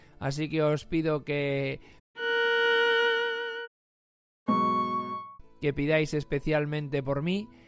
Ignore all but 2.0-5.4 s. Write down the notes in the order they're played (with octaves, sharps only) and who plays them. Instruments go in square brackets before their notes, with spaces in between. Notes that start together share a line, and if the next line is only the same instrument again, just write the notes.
[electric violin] A#4 F#6
[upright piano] G#2 B2 F#3 [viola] C#6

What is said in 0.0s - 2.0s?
así que os pido que,